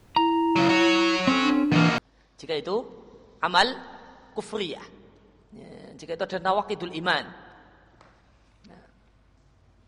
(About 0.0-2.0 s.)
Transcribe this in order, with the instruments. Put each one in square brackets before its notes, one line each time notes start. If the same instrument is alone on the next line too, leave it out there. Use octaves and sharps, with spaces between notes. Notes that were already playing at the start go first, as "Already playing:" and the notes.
[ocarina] E4 [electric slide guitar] A#5
[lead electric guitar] C#3 F#3
F#4 C#5
[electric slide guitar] C4 C#4 A4
[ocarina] D4
[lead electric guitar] B2 A#3 [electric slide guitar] D#3 E3